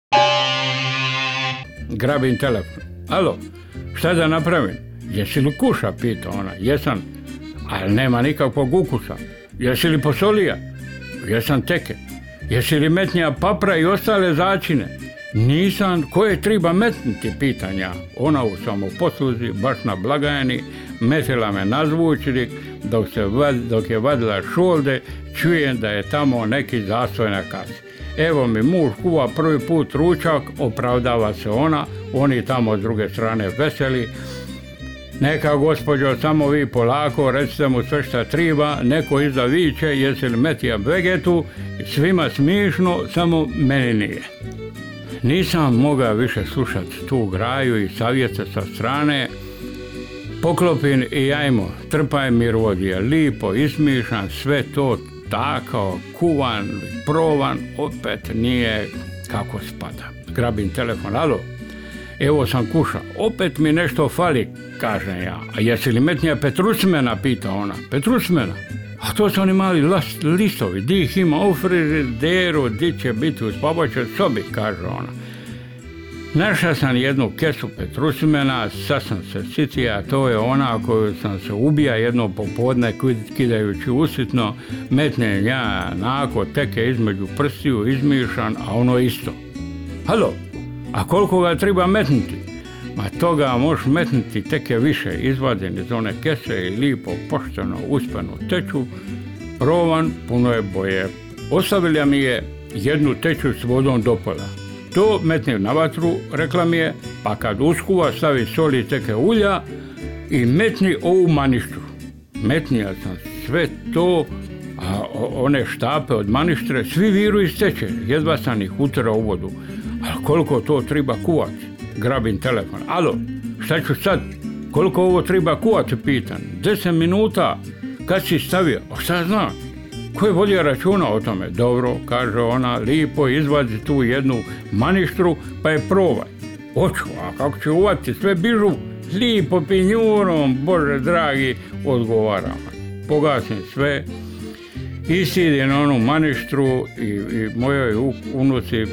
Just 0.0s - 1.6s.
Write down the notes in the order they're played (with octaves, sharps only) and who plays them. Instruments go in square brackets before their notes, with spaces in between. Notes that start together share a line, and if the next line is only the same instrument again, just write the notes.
[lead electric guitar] C3 [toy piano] E4 D5 G#5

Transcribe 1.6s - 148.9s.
Grabim telefon. Alo, šta da napravim? Jesi li kuša, pita ona. Jesam, ali nema nikakvog ukusa. Jesi li posolija? Jesam teke. Jesi li metnja papra i ostale začine? Nisam, koje treba metniti pitanja. Ona u samoposluzi, baš na blagajni, metila me na zvučnik, dok, se, dok je vadila šolde, čujem da je tamo neki zastoj na. Evo mi muž kuva prvi put ručak, opravdava se ona, oni tamo s druge strane veseli. Neka gospođo, samo vi polako, recite mu sve šta triba, neko iza viće, jesi li metija vegetu, svima smišno, samo meni nije. Nisam mogao više slušati tu graju i savjete sa strane. Poklopin i ajmo, trpaj mi rodije, lipo, ismišan, sve to tako, kuvan, provan, opet nije kako spada. Grabim telefon, alo, evo sam kuša, opet mi nešto fali, kažem ja. A jesi li metnija Petrusmena, pita ona. Petrusmena? A to su oni mali last, listovi, di ih ima u frižideru, di će biti u spavačoj sobi, kaže ona. Našla sam jednu kesu Petrusmena, sad sam se sitija, to je ona koju sam se ubija jedno popodne kidajući usitno, metne ja nako teke između prstiju, izmišan, a ono isto. Halo, a koliko ga treba metnuti? Ma toga možeš metnuti teke više, izvaden iz one kese i lipo, pošteno, uspenu teču, provan, puno je boje. Ostavila mi je jednu teču s vodom do pola. To metne na vatru, rekla mi je, pa kad uskuva stavi soli teke ulja i metni ovu maništru. Metnija sam sve to, a one štape od maništre, svi viru iz teče, jedva sam ih utrao u vodu. Ali koliko to treba kuvati? Grabim telefon. Alo, šta ću sad? Koliko ovo treba kuvati, pitan. Deset minuta. Kad si stavio? A šta znam? Ko je vodio računa o tome? Dobro, kaže ona, lipo izvadi tu jednu maništru, pa je probaj. Oću, a kako ću uvati, sve bižu lipo pinjurom, bože dragi, odgovaram. Pogasim sve, isidim na onu maništru i, i mojoj unuci